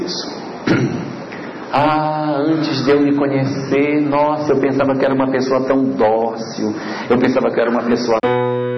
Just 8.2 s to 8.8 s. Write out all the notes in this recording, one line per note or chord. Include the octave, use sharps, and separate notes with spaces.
B2 B3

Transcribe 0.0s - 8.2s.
isso. Ah, antes de eu me conhecer, nossa, eu pensava que era uma pessoa tão dócil, eu pensava que era uma pessoa